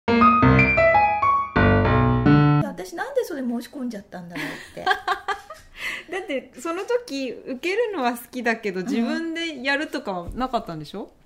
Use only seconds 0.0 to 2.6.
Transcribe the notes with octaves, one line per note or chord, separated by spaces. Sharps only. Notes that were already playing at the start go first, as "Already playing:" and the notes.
A#3
D#6
C2
D7
E5
G#5
C#6
G1
B1
D3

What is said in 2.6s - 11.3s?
私なんでそれ申し込んじゃったんだろうって。だってその時受けるのは好きだけど自分でやるとかはなかったんでしょ、